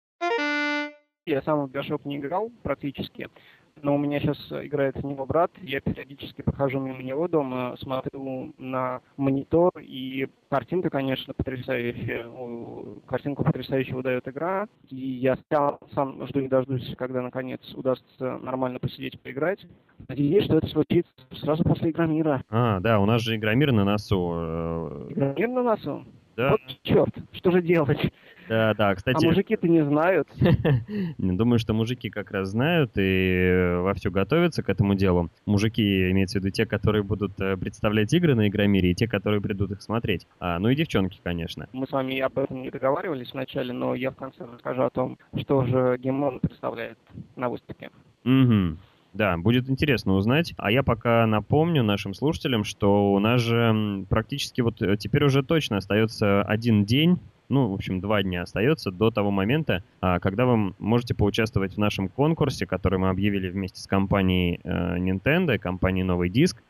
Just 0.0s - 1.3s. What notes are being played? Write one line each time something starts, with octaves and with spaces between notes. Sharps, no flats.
F4
A#4
D4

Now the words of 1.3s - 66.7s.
Я сам в Bioshock не играл практически. Но у меня сейчас играет с него брат. Я периодически прохожу мимо него дома, смотрю на монитор, и картинка, конечно, потрясающая. Картинку потрясающе выдает игра. И я сам жду не дождусь, когда, наконец, удастся нормально посидеть, поиграть. Надеюсь, что это случится сразу после Игромира. А, да, у нас же Игромир на носу. Э, Игромир на носу? Да. Вот черт, что же делать? Да, да, кстати... А мужики-то не знают. Думаю, что мужики как раз знают и вовсю готовятся к этому делу. Мужики, имеется в виду те, которые будут э, представлять игры на Игромире, и те, которые придут их смотреть. А, ну и девчонки, конечно. Мы с вами об этом не договаривались вначале, но я в конце расскажу о том, что же Геймон представляет на выставке. Угу. Да, будет интересно узнать. А я пока напомню нашим слушателям, что у нас же практически вот э, теперь уже точно остается один день ну, в общем, два дня остается до того момента, а, когда вы можете поучаствовать в нашем конкурсе, который мы объявили вместе с компанией э, Nintendo, компанией Новый Диск.